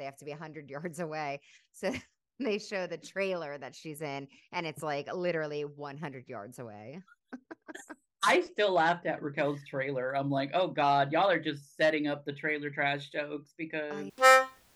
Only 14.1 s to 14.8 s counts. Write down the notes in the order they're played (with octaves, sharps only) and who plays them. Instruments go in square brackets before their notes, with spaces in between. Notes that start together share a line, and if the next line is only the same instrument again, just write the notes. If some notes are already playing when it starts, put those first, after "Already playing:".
[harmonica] C4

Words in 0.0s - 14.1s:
they have to be 100 yards away. So they show the trailer that she's in, and it's like literally 100 yards away. I still laughed at Raquel's trailer. I'm like, oh God, y'all are just setting up the trailer trash jokes because I